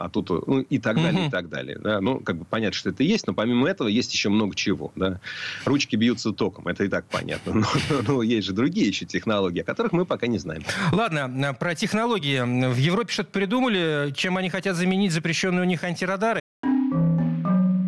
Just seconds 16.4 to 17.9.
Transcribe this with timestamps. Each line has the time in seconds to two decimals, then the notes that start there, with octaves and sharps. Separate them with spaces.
16.63 C4 D4
16.92 E3
17.18 B3
17.45 F#3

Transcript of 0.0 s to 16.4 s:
А тут... Ну, и так далее, mm-hmm. и так далее. Да? Ну, как бы понятно, что это есть. Но помимо этого есть еще много чего. Да? Ручки бьются током. Это и так понятно. Но, но, но есть же другие еще технологии, о которых мы пока не знаем. Ладно, про технологии. В Европе что-то придумали, чем они хотят заменить запрещенные у них антирадары?